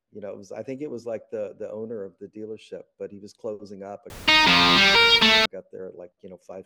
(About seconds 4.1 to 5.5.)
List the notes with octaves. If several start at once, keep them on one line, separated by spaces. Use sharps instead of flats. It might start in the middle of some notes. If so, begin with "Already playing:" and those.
D#4
F2 F3
G3
A#4
A3